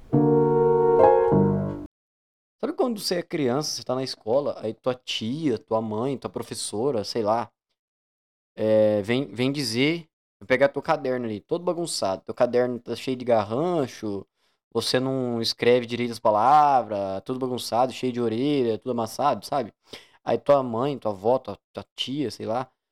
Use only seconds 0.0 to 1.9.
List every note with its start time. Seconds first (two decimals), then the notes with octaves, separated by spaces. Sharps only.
0.13 D3 A#3 F#4 A4 A#4
0.99 C5 G#5
1.32 G1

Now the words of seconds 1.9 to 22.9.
Sabe quando você é criança, você tá na escola, aí tua tia, tua mãe, tua professora, sei lá, é, vem, vem dizer, vem pegar teu caderno ali, todo bagunçado, teu caderno tá cheio de garrancho, você não escreve direito as palavras, tudo bagunçado, cheio de orelha, tudo amassado, sabe? Aí tua mãe, tua avó, tua, tua tia, sei lá,